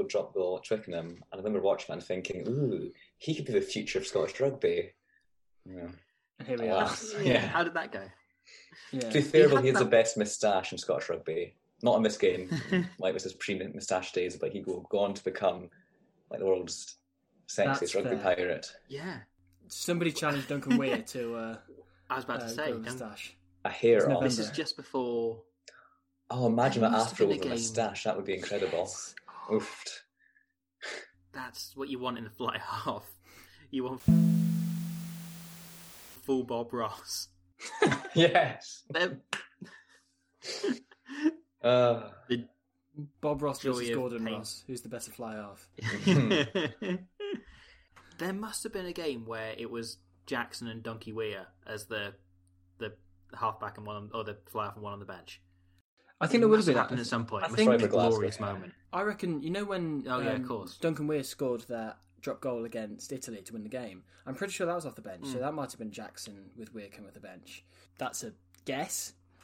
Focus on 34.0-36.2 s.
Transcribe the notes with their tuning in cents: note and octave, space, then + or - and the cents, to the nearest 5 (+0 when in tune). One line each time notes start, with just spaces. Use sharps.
E3 +30 A3 -25